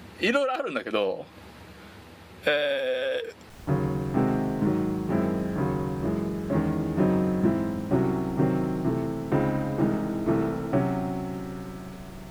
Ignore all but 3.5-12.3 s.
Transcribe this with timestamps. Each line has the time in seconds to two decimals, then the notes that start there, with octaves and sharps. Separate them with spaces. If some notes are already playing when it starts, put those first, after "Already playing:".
3.67 D#2 C#3 F#3
4.14 C3 D#3 G#3 C4 F#4
4.62 G#2 D#3 F#3
5.09 F#2 D#3 G#3 C4 E4
5.56 D#2 C#3 F#3
6.03 F#2 E3 G#3
6.50 E2 D#3 G#3 C#4
6.97 F#2 C#3 F#3 C4 D#4
7.43 G#2 E3 C4 E4
7.91 C2 C3 F#3 C#4 F#4
8.37 C3 D#3 F#3 C4
8.84 C3 E3 A3
9.32 C#2 C#3 G#3 C4 D#4
9.78 C2 C3 E3 G#3 D#4
10.26 C2 C3 E3 A3
10.73 C3 F#3 C#4 F#4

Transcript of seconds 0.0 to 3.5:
いろいろあるんだけどえー